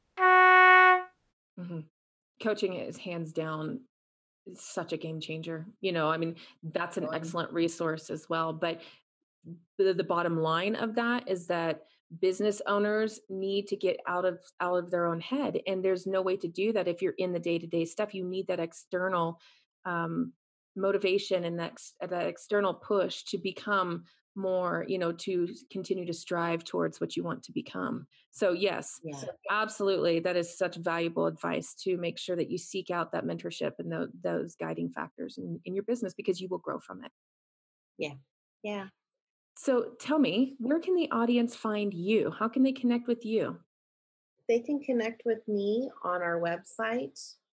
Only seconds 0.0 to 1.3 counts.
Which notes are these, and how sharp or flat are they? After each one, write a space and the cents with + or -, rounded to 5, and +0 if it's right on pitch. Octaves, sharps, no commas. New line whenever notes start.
F#4 -5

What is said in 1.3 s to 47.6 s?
mm-hmm. coaching is hands down such a game changer you know i mean that's an excellent resource as well but the, the bottom line of that is that business owners need to get out of out of their own head and there's no way to do that if you're in the day-to-day stuff. You need that external um, motivation and that, that external push to become more you know to continue to strive towards what you want to become. So yes yeah. absolutely that is such valuable advice to make sure that you seek out that mentorship and the, those guiding factors in, in your business because you will grow from it. Yeah. Yeah. So tell me where can the audience find you? How can they connect with you? They can connect with me on our website